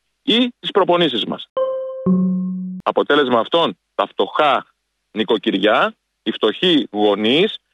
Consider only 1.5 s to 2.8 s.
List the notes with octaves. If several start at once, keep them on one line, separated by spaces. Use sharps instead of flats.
C5
F#3